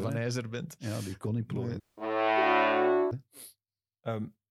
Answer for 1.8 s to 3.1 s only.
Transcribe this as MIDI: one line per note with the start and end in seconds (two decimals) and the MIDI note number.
2.00 2.95 45
2.38 3.09 62
2.38 3.09 64
2.38 3.09 66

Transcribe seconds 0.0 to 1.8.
van ijzer bent. Ja, die kon niet plooien.